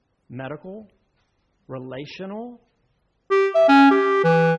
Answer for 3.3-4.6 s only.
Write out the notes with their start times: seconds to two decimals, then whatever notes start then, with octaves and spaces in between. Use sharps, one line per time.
3.31 G4
3.55 E5
3.69 C#4
3.91 G4
4.24 E3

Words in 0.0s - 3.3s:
medical, relational